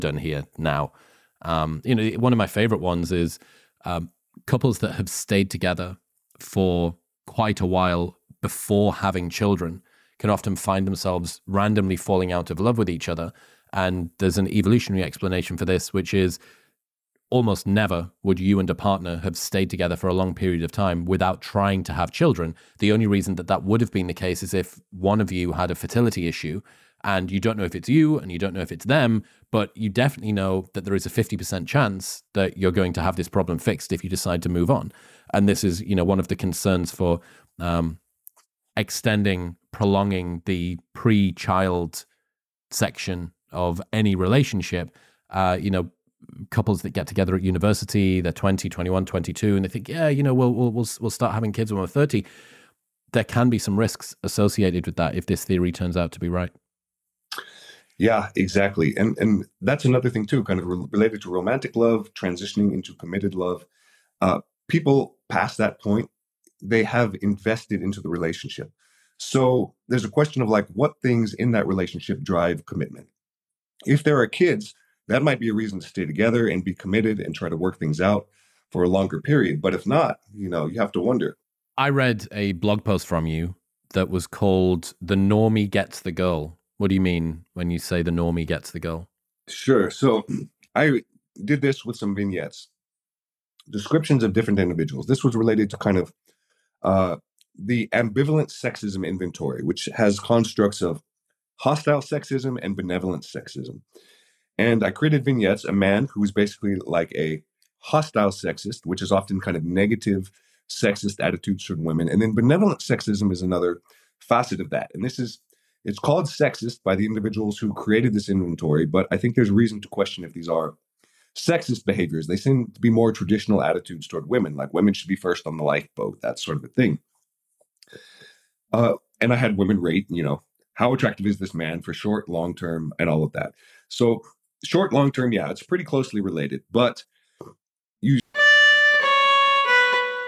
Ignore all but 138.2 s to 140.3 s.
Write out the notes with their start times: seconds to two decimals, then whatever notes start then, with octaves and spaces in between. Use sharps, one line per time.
138.36 D5
139.02 C#5
139.67 B4